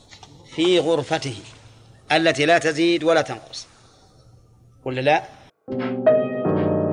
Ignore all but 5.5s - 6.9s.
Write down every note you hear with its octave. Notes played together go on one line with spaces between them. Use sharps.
B2 G3 C4
D#5
G2 D#3 F#3 A3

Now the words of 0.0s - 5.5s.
في غرفته التي لا تزيد ولا تنقص. ولا لا؟